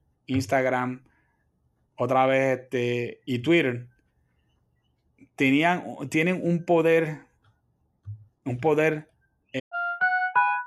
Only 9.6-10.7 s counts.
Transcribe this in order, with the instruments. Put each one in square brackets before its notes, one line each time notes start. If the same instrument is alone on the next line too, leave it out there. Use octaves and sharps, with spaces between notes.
[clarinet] F5
[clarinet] F#5 [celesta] F#6
[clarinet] G#5 [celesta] B5 F#6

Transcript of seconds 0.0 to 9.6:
Instagram, otra vez este, y Twitter, tenían, tienen un poder, un poder